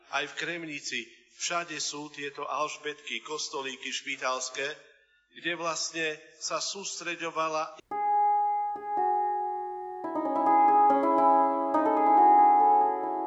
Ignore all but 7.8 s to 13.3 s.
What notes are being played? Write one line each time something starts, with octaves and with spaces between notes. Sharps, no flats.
G#4
G#4
F#4
E4
D#4
C#4
E4
G#4
G#4
C#4
E4
E4
D#4
A4
G#4
E4
F#4
G#4
A4
G#4
E4